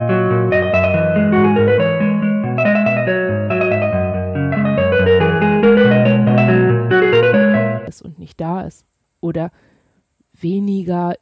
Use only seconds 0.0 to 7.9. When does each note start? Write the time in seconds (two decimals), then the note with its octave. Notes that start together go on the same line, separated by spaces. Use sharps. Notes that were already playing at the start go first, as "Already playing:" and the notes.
Already playing: A#2 D#5
0.09 F#3
0.31 A#2
0.52 F#2 D#5
0.62 D#5
0.73 F#2 E5
0.84 D#5
0.94 E3
1.16 G#3
1.32 G#2 F#4
1.44 G#4
1.56 G#2 A#4
1.68 B4
1.79 E3 C#5
2.00 G#3
2.22 G#3
2.44 B2
2.58 E5
2.65 G#3 D#5
2.75 E5
2.86 B2 E5
2.97 D#5
3.07 F#3 C#5
3.29 G#2
3.50 F#3 E5
3.61 D#5
3.71 G#2 E5
3.82 D#5
3.93 F#2
4.14 F#2
4.35 C#3
4.52 G#3 E5
4.65 D#5
4.78 F#2 C#5
4.92 B4
4.99 F#2
5.06 A#4
5.20 E3 G#4
5.41 G#3 G#4
5.63 G#3 A#4
5.77 B4
5.84 B2
5.91 D#5
6.05 G#3 C#5
6.27 B2 D#5
6.38 E5
6.48 F#3
6.69 A#2
6.91 F#3 F#4
7.02 G#4
7.12 A#2 A#4
7.23 B4
7.33 G#3 C#5
7.54 A#2 E5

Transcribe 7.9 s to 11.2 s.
ist und nicht da ist. Oder weniger